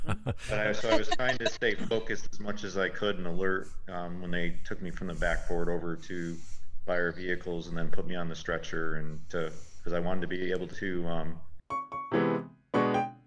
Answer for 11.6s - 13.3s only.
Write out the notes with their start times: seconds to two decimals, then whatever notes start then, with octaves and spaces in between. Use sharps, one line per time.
11.70 C#6
11.92 C#6
12.12 C3 E3 G#3 B3
12.74 B2 G#3 B3 D4 C#6
12.94 G5